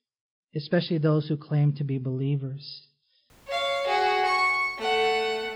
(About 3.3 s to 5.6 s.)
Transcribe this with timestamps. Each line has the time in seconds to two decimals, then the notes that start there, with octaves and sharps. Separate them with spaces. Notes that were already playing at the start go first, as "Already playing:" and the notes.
3.47 C#5 F5
3.87 F#4 G#4
4.26 C#6
4.77 A3 F#5